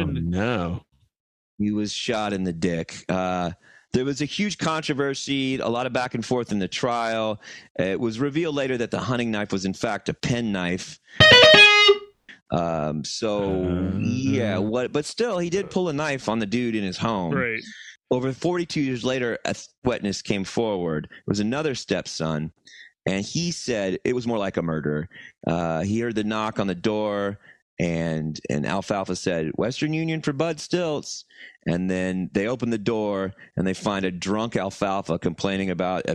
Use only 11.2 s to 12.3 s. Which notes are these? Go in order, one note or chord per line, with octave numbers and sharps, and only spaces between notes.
D#5
B4
D#5
G#4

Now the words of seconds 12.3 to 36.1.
Um, so Uh. yeah, what? But still, he did pull a knife on the dude in his home. Right. Over 42 years later, a witness came forward. It was another stepson, and he said it was more like a murder. Uh, he heard the knock on the door, and and Alfalfa said, "Western Union for Bud Stiltz." And then they open the door, and they find a drunk Alfalfa complaining about a